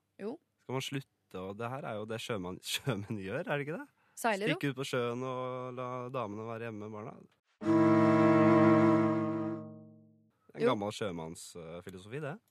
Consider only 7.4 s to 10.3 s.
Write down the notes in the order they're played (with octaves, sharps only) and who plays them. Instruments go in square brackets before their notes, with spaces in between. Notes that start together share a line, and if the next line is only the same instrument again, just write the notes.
[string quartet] A2 D#3 [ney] E4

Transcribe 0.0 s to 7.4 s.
Jo. Skal man slutte? Og det her er jo det sjømann, sjømenn gjør, er det ikke det? Seiler. Stikke ut på sjøen og la damene være hjemme med barna.